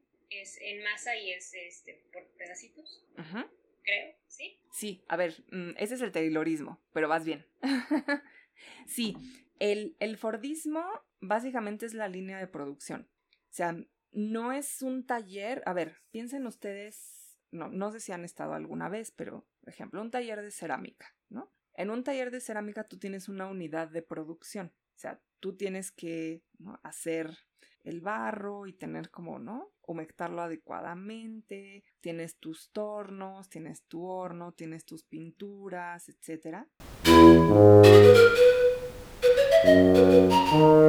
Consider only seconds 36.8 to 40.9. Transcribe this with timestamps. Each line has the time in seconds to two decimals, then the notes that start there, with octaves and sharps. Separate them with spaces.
37.05 E2 E4
37.48 G#2
37.84 F#4
37.92 G#4
38.03 B4
38.14 A#4
38.36 B4
39.23 B4
39.37 C#5
39.51 E5
39.65 F#2 D#5
39.95 B4
40.09 B4
40.31 A#5
40.46 A#5
40.52 D#3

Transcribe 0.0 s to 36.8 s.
es en masa y es este, por pedacitos. Creo, ¿sí? Sí, a ver, mm, ese es el taylorismo, pero vas bien. sí, el, el Fordismo básicamente es la línea de producción. O sea, no es un taller. A ver, piensen ustedes, no, no sé si han estado alguna vez, pero, por ejemplo, un taller de cerámica. En un taller de cerámica tú tienes una unidad de producción. O sea, tú tienes que hacer el barro y tener como, ¿no? Humectarlo adecuadamente, tienes tus tornos, tienes tu horno, tienes tus pinturas, etc.